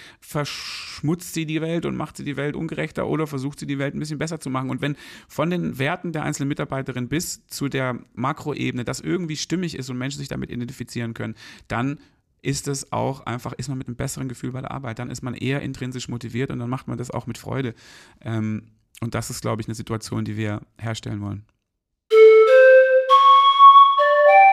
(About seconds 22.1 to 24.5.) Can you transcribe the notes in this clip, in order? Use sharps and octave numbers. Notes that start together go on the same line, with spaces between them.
A4
C5
C#6
D5
G5